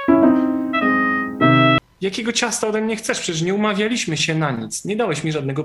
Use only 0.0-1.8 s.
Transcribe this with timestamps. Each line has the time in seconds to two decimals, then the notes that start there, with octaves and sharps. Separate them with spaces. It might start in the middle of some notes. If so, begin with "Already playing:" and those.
Already playing: C#5
0.08 C#4 E4
0.22 C4 D#4
0.73 E5
0.81 G#3 C4 D#5
1.41 C3 D#3 E5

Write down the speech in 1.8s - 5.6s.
jakiego ciasta ode mnie chcesz? Przecież nie umawialiśmy się na nic, nie dałeś mi żadnego